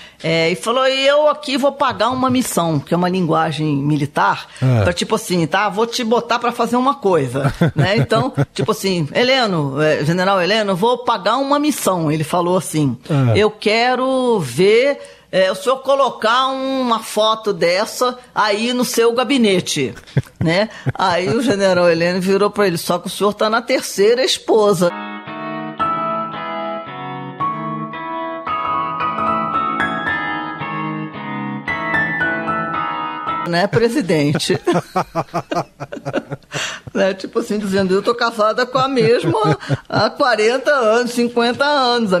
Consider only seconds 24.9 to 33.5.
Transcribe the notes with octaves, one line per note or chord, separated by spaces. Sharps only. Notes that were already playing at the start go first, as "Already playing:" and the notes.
Already playing: G#3 D#4 F#4 A4 C#5
D#3 A3 D#4 F#4
A3 E4 G#4 E6
G#3 B3 E4 G#4
C#3 F#3 B3 F#4
D#3 A3 E4 C#6
B3 E4 B4
B3 E4 A4 C#5 D#6
D#6
C#6
A3 E4 B4 D#6
D#6
E6
E3 A3 C#4 F#4 E6
G#6
B3 D#4 G#4 A6
D#3 G#3 D#4 A4 C#5
C#3 G#3 B3 D#4
E3 A3 D#4 A4 C#5 B6
A6
E3 A3 E4 F#6
E6
B3 D#4 G#4 C#5 D#6
A3 D#4 G#4 B4 E6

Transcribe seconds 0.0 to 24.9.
É, e falou: eu aqui vou pagar uma missão, que é uma linguagem militar, é. para tipo assim, tá? Vou te botar para fazer uma coisa, né? Então, tipo assim, Heleno, é, General Heleno, vou pagar uma missão. Ele falou assim: é. eu quero ver é, o senhor colocar uma foto dessa aí no seu gabinete, né? Aí o general Heleno virou para ele, só que o senhor está na terceira esposa,